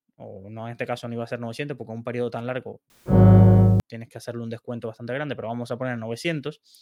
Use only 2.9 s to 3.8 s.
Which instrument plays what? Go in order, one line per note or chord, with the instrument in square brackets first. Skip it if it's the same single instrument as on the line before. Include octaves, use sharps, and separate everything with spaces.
[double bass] G#1 F#3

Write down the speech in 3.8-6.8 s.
tienes que hacerle un descuento bastante grande, pero vamos a poner 900